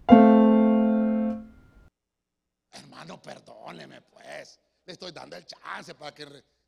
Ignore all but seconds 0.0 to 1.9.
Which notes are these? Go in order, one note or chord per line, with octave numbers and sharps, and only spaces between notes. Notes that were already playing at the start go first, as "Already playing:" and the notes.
A3 C4 F5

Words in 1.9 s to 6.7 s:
hermano, perdóneme pues. Le estoy dando el chance para que